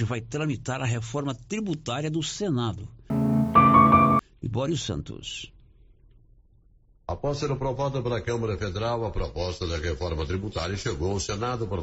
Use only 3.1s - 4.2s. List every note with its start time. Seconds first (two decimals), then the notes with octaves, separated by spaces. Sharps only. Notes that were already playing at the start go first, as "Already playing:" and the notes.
Already playing: E2 C#3 A3
3.55 E2 C#3 E3 A3 D6
3.74 C#6
3.92 D6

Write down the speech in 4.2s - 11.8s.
Libório Santos. Após ser aprovada pela Câmara Federal, a proposta da reforma tributária chegou ao Senado para